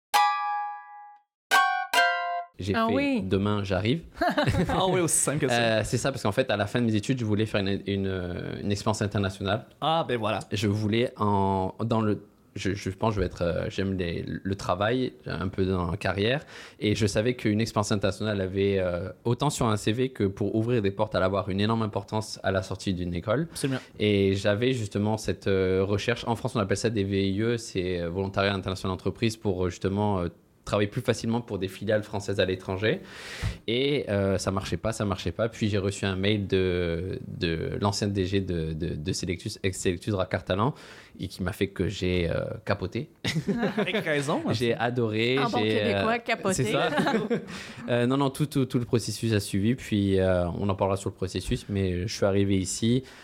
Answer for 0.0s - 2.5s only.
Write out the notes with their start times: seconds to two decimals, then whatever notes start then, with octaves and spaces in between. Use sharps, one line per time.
0.14 G#5 B5 D6
1.51 F#5 G5 B5 C#6
1.93 C5 F5 B5